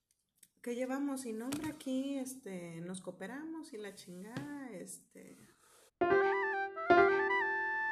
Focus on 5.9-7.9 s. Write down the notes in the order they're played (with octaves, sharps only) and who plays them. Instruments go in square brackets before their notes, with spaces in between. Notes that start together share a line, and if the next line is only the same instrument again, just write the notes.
[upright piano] F4
[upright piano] G4 [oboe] C5
[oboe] G5
B5
A5
G5
E5
F5
[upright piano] F4
[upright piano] G4 [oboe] F5
[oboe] G5
A5
B5
A5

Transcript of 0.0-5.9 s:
¿qué llevamos? Y nombre aquí, este, nos cooperamos y la chingada, este,